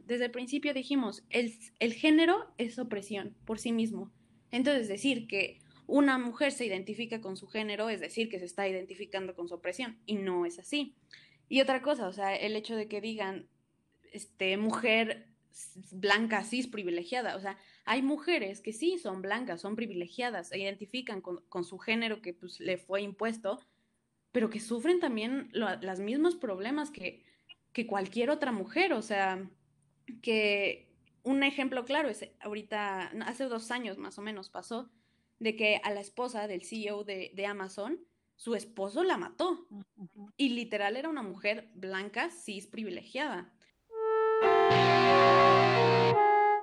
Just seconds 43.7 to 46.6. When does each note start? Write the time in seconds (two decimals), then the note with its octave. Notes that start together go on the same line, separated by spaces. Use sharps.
43.92 A4
44.42 F4 G4
44.71 B1 B2
45.07 C#5
45.76 A#4
46.14 G#4